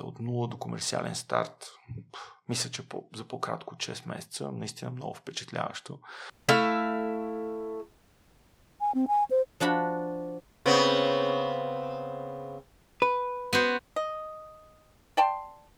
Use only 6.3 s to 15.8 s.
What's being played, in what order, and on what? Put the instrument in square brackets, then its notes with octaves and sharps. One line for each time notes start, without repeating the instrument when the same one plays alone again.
[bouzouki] A3 E4 E5 F5
[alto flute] G#5
C4
G#5
C5
[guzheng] F3 D4 F#4 B5
[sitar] C#3 B3 C4
[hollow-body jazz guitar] B4
[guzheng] B3 F#4 C5
[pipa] D#5
D5 G5 A5 C6